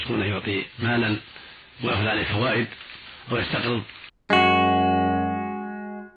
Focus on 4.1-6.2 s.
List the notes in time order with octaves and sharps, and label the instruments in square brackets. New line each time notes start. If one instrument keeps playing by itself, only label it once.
[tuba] F#2 [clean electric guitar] G#3 F#4